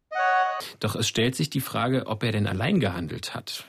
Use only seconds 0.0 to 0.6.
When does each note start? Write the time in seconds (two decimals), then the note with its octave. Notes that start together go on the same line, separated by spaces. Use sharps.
0.12 D#5
0.15 F#5
0.18 C#5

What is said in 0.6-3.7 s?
Doch es stellt sich die Frage, ob er denn allein gehandelt hat.